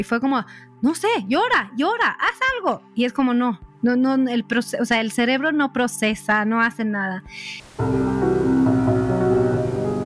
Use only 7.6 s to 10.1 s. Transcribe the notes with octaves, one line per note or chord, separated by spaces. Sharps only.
C2 A4
G4
G3
G4
E3 F#4
C3
B1
B1
F#3 G4
F#4
B2 G4
G1
G3
G#4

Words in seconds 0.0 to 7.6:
Y fue como, no sé, llora, llora, haz algo. Y es como, no, no, no, el o sea, el cerebro no procesa, no hace nada.